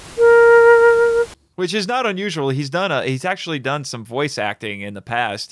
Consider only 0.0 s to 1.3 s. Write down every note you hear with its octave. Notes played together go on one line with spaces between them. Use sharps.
A#4